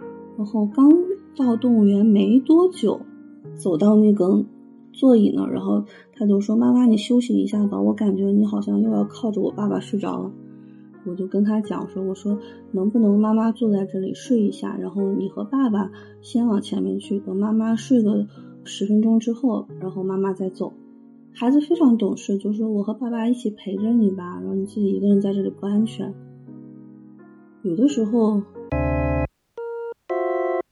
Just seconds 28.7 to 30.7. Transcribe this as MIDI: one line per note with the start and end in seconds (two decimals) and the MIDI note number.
28.72 29.25 38
28.72 29.25 48
28.72 29.25 62
28.72 29.25 72
28.72 29.25 76
28.72 29.25 80
29.58 29.92 70
30.10 30.60 65
30.10 30.60 66
30.10 30.60 72
30.10 30.60 76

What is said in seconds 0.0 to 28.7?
然后刚到动物园没多久，走到那个。”座椅呢？然后他就说：“妈妈，你休息一下吧，我感觉你好像又要靠着我爸爸睡着了。”我就跟他讲说：“我说能不能妈妈坐在这里睡一下，然后你和爸爸先往前面去，等妈妈睡个十分钟之后，然后妈妈再走。”孩子非常懂事，就说：“我和爸爸一起陪着你吧，然后你自己一个人在这里不安全。”有的时候